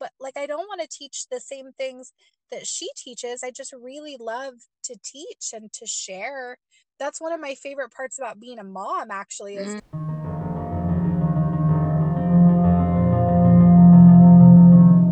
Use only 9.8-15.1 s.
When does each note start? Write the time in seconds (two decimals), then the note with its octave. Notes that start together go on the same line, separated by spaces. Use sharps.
9.93 D#3
10.08 A#3
10.24 F1
10.41 F1
10.56 F2
10.72 F1
10.89 D#2
11.04 D#2
11.21 D#3
11.36 D#3
11.53 D#3
11.69 F1
11.84 C4
12.00 F3
12.16 C4
12.32 F3
12.49 F3
12.64 F2
12.79 C4
12.96 A#2
13.12 F3
13.28 A#2
13.45 C4
13.60 F3
13.76 C3
13.92 C3
14.08 F3
14.24 C3
14.40 C3
14.57 C3
14.72 D#3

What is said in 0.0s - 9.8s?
But like, I don't want to teach the same things that she teaches. I just really love to teach and to share. That's one of my favorite parts about being a mom, actually, is mm.